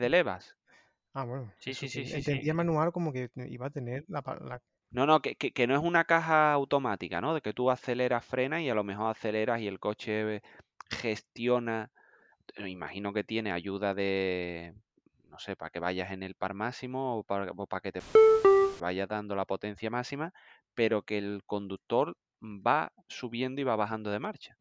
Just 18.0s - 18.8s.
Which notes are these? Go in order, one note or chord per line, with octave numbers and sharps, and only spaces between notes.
A4
G4